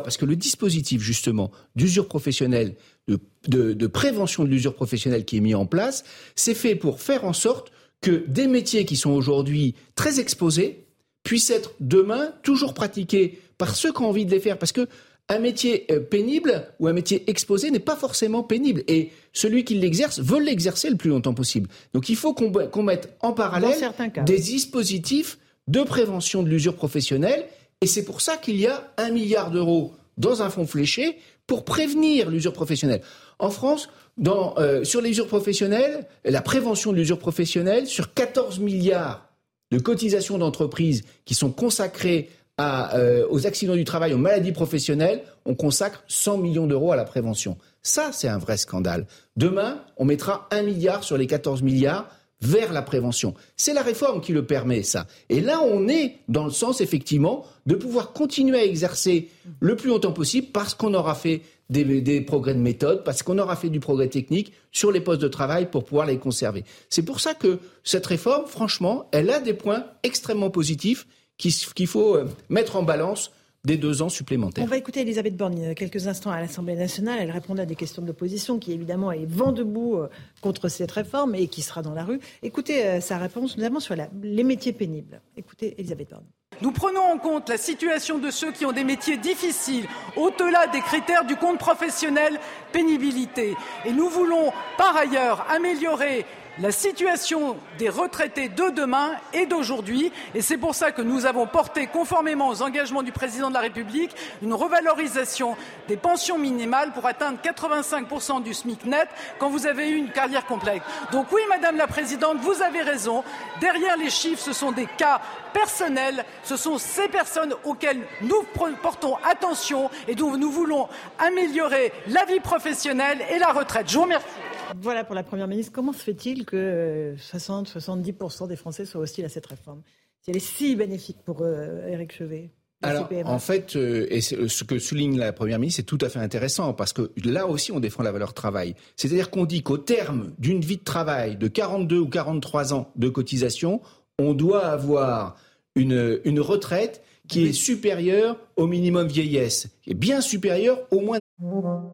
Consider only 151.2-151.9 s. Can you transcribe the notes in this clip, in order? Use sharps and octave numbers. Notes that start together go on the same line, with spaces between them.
F3
G3
F3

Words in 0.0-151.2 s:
Parce que le dispositif justement d'usure professionnelle, de, de, de prévention de l'usure professionnelle qui est mis en place, c'est fait pour faire en sorte que des métiers qui sont aujourd'hui très exposés puissent être demain toujours pratiqués par ceux qui ont envie de les faire. Parce que un métier euh, pénible ou un métier exposé n'est pas forcément pénible. Et celui qui l'exerce veut l'exercer le plus longtemps possible. Donc il faut qu'on mette en parallèle des dispositifs de prévention de l'usure professionnelle. Et c'est pour ça qu'il y a un milliard d'euros dans un fonds fléché pour prévenir l'usure professionnelle. En France, dans, euh, sur l'usure professionnelle, la prévention de l'usure professionnelle, sur 14 milliards de cotisations d'entreprises qui sont consacrées euh, aux accidents du travail, aux maladies professionnelles, on consacre 100 millions d'euros à la prévention. Ça, c'est un vrai scandale. Demain, on mettra un milliard sur les 14 milliards vers la prévention. C'est la réforme qui le permet, ça. Et là, on est dans le sens, effectivement, de pouvoir continuer à exercer le plus longtemps possible parce qu'on aura fait des, des, progrès de méthode, parce qu'on aura fait du progrès technique sur les postes de travail pour pouvoir les conserver. C'est pour ça que cette réforme, franchement, elle a des points extrêmement positifs qu'il faut euh, mettre en balance des deux ans supplémentaires. On va écouter Elisabeth Borne il y a quelques instants à l'Assemblée nationale. Elle répondait à des questions de l'opposition qui, évidemment, est vent debout euh, contre cette réforme et qui sera dans la rue. Écoutez euh, sa réponse, notamment sur les métiers pénibles. Écoutez Elisabeth Borne. Nous prenons en compte la situation de ceux qui ont des métiers difficiles, au-delà des critères du compte professionnel pénibilité. Et nous voulons, par ailleurs, améliorer la situation des retraités de demain et d'aujourd'hui. Et c'est pour ça que nous avons porté, conformément aux engagements du président de la République, une revalorisation des pensions minimales pour atteindre 85% du SMIC net quand vous avez eu une carrière complète. Donc oui, Madame la Présidente, vous avez raison. Derrière les chiffres, ce sont des cas personnels. Ce sont ces personnes auxquelles nous portons attention et dont nous voulons améliorer la vie professionnelle et la retraite. Je vous remercie. Voilà pour la Première ministre. Comment se fait-il que 60-70% des Français soient hostiles à cette réforme? Si elle est si bénéfique pour euh, Éric Chevet alors, en fait, euh, et ce que souligne la Première ministre, c'est tout à fait intéressant parce que là aussi, on défend la valeur travail. C'est-à-dire qu'on dit qu'au terme d'une vie de travail de 42 ou 43 ans de cotisation, on doit avoir une, une retraite qui est supérieur au minimum vieillesse, qui est bien supérieur au moins